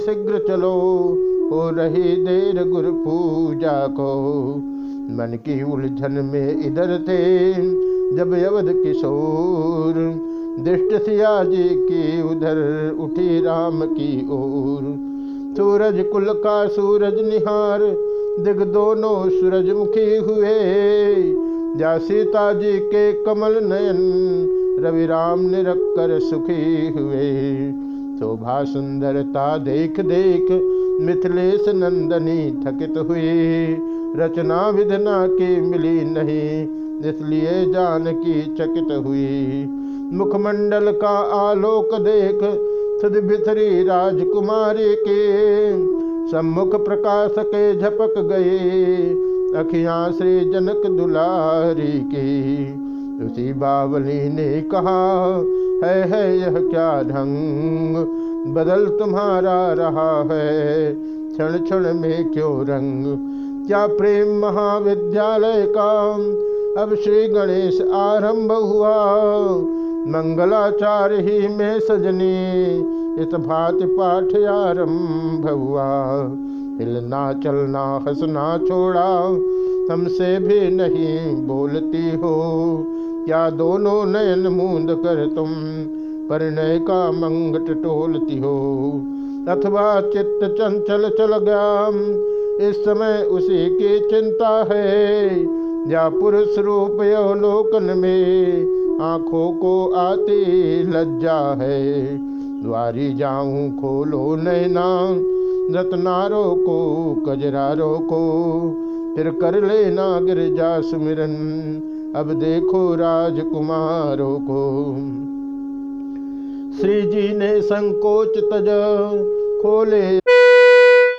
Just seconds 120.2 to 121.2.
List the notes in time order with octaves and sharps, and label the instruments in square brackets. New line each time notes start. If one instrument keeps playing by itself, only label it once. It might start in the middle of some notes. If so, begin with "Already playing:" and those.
[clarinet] B4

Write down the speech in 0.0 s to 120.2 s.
शीघ्र चलो, हो रही देर गुरु पूजा को। मन की उलझन में इधर थे। जब अवध किशोर, दृष्ट सिया जी की उधर उठी राम की ओर। सूरज कुल का सूरज निहार, दिग दोनों सूरजमुखी हुए। जा सीता जी के कमल नयन, रवि राम निरख कर सुखी हुए। शोभा सुंदरता देख देख मिथिलेश नंदनी थकित हुई। रचना विधना की मिली नहीं, इसलिए जान की चकित हुई। मुखमंडल का आलोक देख सुध बिथरी राजकुमारी के। सम्मुख प्रकाश के झपक गए अखियाँ श्री जनक दुलारी की। उसी बावली ने कहा, है है, यह क्या ढंग? बदल तुम्हारा रहा है, क्षण क्षण में क्यों रंग? क्या प्रेम महाविद्यालय का अब श्री गणेश आरंभ हुआ? मंगलाचार ही में सजनी, इस भांति पाठ आरंभ हुआ। हिलना, चलना, हंसना, छोड़ा, हमसे भी नहीं बोलती हो क्या दोनों नयन मूंद कर तुम? परिणय का मंगट टोलती हो। अथवा चित्त चंचल चल गया इस समय उसी की चिंता है। या पुरुष रूप अवलोकन में आँखों को आती लज्जा है। द्वारी जाऊँ खोलो नैना रत्नारो को, कजरारो को, फिर कर लेना गिरजा सुमिरन। अब देखो राजकुमारों को। श्री जी ने संकोच तज खोले